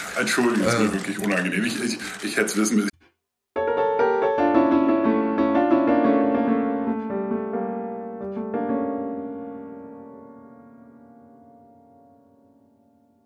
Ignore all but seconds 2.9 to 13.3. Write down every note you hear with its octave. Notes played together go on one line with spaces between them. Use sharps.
A4 C#5
A#4
A4 C#5
G4 A#4
A4 C#5
D4 F4
C#4 E4
C#4 E4
C#4 E4
A3 C#4
C#4 E4
D4 F4
C#4 E4
A#3 D4
A3 C#4
C#4
A#3
A3 C#4
A3
G3
A3
G3 A#3
G3
A3
A#3 D4
A3 C#4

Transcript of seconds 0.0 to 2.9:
Entschuldigung, das ist mir wirklich unangenehm. Ich, ich, ich hätte es wissen müssen.